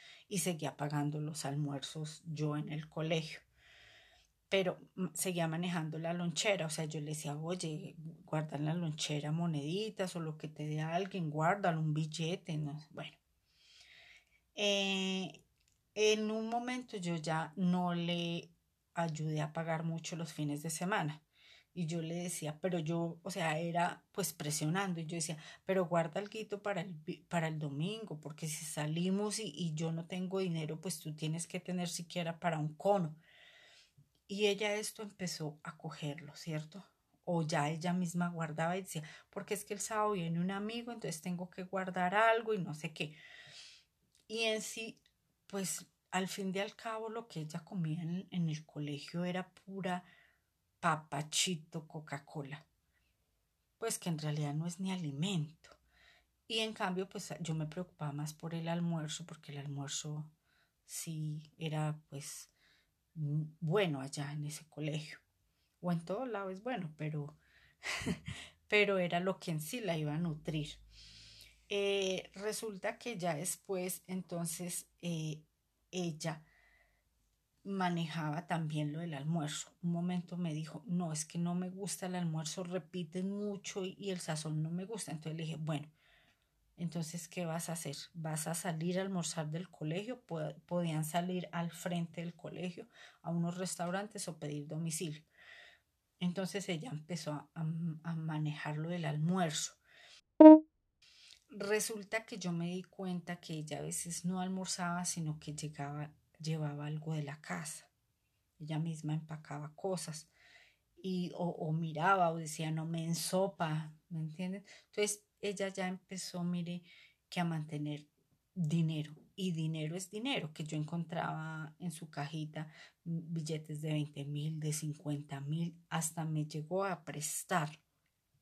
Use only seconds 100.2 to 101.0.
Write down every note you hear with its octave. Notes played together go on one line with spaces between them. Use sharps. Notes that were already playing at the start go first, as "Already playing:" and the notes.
D#4